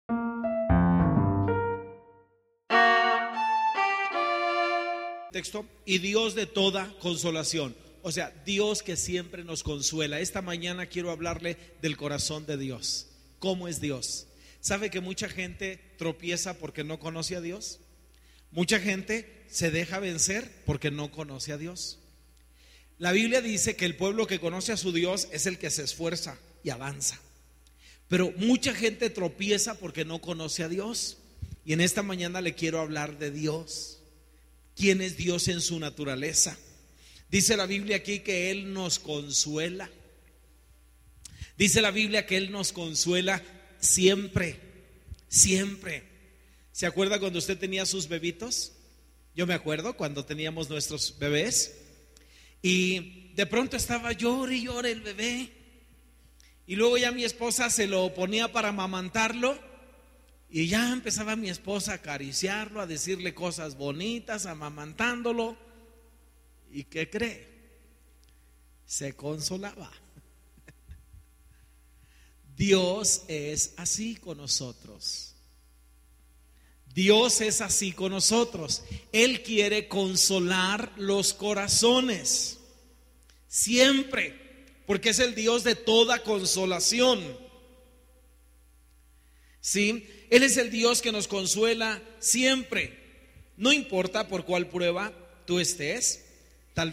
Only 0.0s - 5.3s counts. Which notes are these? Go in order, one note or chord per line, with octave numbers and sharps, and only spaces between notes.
A#3
E5
F2
G#1
G2
A#4
A#3 F#4
A5
G4
F4 D5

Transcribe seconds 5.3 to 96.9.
texto, y Dios de toda consolación. O sea, Dios que siempre nos consuela. Esta mañana quiero hablarle del corazón de Dios. ¿Cómo es Dios? ¿Sabe que mucha gente tropieza porque no conoce a Dios? Mucha gente se deja vencer porque no conoce a Dios. La Biblia dice que el pueblo que conoce a su Dios es el que se esfuerza y avanza. Pero mucha gente tropieza porque no conoce a Dios. Y en esta mañana le quiero hablar de Dios. ¿Quién es Dios en su naturaleza? Dice la Biblia aquí que Él nos consuela. Dice la Biblia que Él nos consuela siempre, siempre. ¿Se acuerda cuando usted tenía sus bebitos? Yo me acuerdo cuando teníamos nuestros bebés. Y de pronto estaba llore y llore el bebé. Y luego ya mi esposa se lo ponía para amamantarlo y ya empezaba mi esposa a acariciarlo, a decirle cosas bonitas, amamantándolo. ¿Y qué cree? Se consolaba. Dios es así con nosotros. Dios es así con nosotros. Él quiere consolar los corazones. Siempre. Porque es el Dios de toda consolación. ¿Sí? Él es el Dios que nos consuela siempre. No importa por cuál prueba tú estés, tal